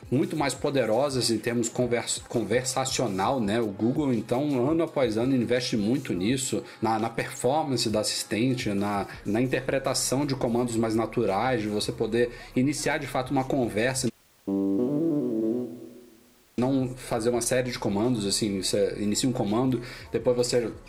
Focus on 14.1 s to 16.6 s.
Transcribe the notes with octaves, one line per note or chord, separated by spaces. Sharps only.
G2
B2
D3
E3
D3
B2
A2
A2
B2